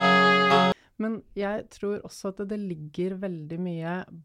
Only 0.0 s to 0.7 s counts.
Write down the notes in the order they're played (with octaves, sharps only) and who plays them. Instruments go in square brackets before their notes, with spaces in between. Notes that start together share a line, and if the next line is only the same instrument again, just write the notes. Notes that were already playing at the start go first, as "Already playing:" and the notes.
Already playing: [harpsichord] F#2 C#3 F#3 [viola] G#4
[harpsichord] C#3 F#3